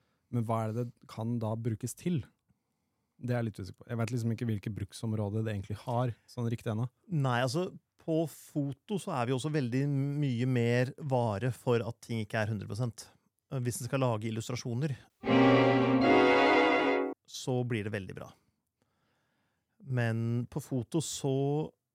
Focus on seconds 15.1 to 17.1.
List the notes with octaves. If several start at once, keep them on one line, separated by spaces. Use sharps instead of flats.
B2 A#3 C4 C#4 G4
C#4 D#4 F#4 G#4 B4 F5